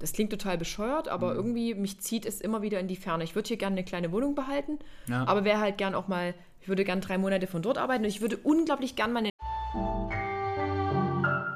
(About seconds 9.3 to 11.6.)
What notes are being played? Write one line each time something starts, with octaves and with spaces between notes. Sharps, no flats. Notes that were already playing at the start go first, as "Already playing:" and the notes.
B1 A5
E1 A2 G3
G2 G4 A#6 C7 C#7
F#2 D4 G5 B6
F#2 C#3 F3 G3
D5 E6 F6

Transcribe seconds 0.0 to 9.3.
Das klingt total bescheuert, aber Mhm. irgendwie mich zieht es immer wieder in die Ferne. Ich würde hier gerne eine kleine Wohnung behalten, Ja. aber wäre halt gern auch mal, ich würde gern drei Monate von dort arbeiten und ich würde unglaublich gern mal eine